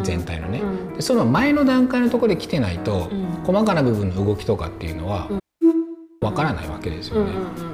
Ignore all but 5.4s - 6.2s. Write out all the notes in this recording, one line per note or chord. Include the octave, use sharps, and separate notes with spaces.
E4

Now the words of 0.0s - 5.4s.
全体のね、その前の段階のところで来てないと、うん。細かな部分の動きとかっていうのはうん。